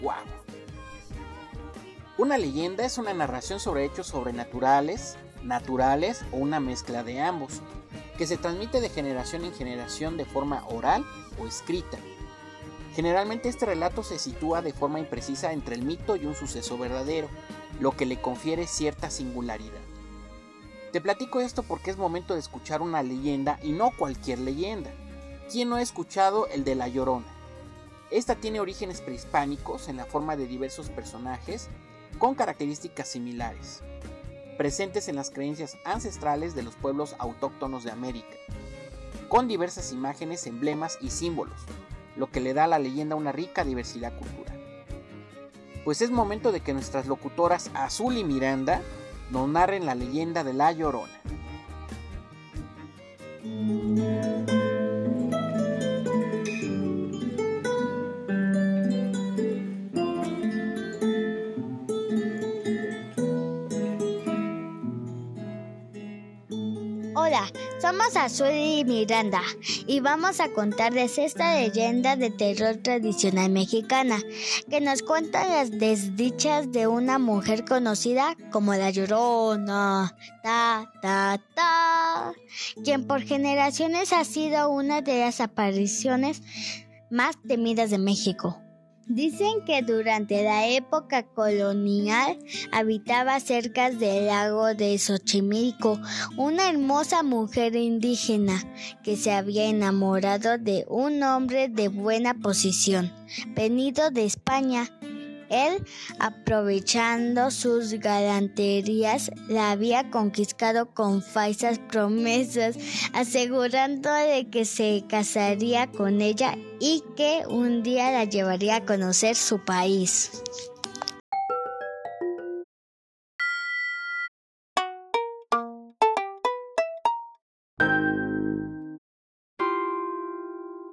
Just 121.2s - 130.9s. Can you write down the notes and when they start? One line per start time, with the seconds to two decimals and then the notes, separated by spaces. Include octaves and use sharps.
121.32 G5
121.50 B4
121.66 C5
121.81 D5
122.05 F5
122.21 F4
122.38 C5
123.40 F6 B6
124.77 F#4
125.14 A#4
125.52 A#3
126.02 A4
126.17 G4
126.45 B4
126.78 E5
127.05 A#5
127.80 G#1 D#3 C4 G6
129.59 E4 F4 G4 C6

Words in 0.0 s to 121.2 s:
¡Wow! Una leyenda es una narración sobre hechos sobrenaturales, naturales o una mezcla de ambos, que se transmite de generación en generación de forma oral o escrita. Generalmente este relato se sitúa de forma imprecisa entre el mito y un suceso verdadero, lo que le confiere cierta singularidad. Te platico esto porque es momento de escuchar una leyenda y no cualquier leyenda. ¿Quién no ha escuchado el de La Llorona? Esta tiene orígenes prehispánicos en la forma de diversos personajes con características similares, presentes en las creencias ancestrales de los pueblos autóctonos de América, con diversas imágenes, emblemas y símbolos, lo que le da a la leyenda una rica diversidad cultural pues es momento de que nuestras locutoras Azul y Miranda nos narren la leyenda de La Llorona. Somos Azul y Miranda y vamos a contarles esta leyenda de terror tradicional mexicana que nos cuenta las desdichas de una mujer conocida como la Llorona, ta, ta, ta, quien por generaciones ha sido una de las apariciones más temidas de México. Dicen que durante la época colonial habitaba cerca del lago de Xochimilco una hermosa mujer indígena que se había enamorado de un hombre de buena posición, venido de España él, aprovechando sus galanterías, la había conquistado con falsas promesas, asegurando de que se casaría con ella y que un día la llevaría a conocer su país.